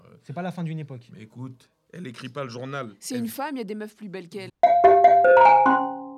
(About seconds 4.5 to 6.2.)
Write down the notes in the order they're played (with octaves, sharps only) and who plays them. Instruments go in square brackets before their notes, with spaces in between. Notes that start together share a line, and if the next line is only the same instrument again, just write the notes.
[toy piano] F5
G4 F5
F5
C5
A#5
G#5
C#4 C6